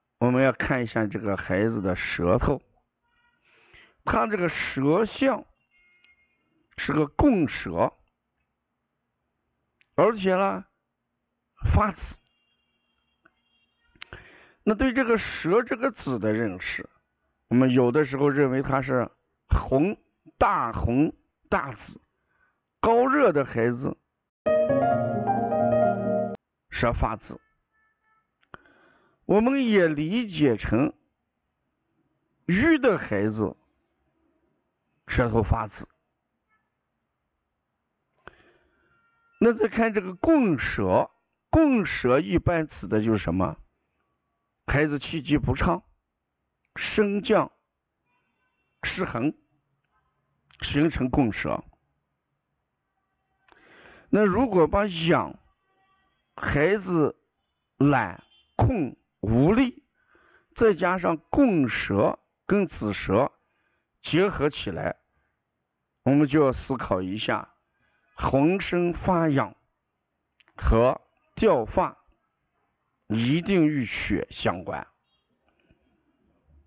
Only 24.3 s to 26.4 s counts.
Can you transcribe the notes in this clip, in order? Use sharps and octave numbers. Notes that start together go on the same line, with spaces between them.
A#3 D#5
C3 C#5
F5
A#2 D#5
G#3
G5
A#3 F5
D#5
A#2 F5
D#5
G3 F5
A#3 D#5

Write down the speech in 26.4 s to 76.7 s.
舌发紫。我们也理解成瘀的孩子舌头发紫。那再看这个共舌，共舌一般指的就是什么？孩子气机不畅，升降失衡，形成共舌。那如果把养、孩子懒、困。无力，再加上共舌跟子舌结合起来，我们就要思考一下，浑身发痒和掉发一定与血相关。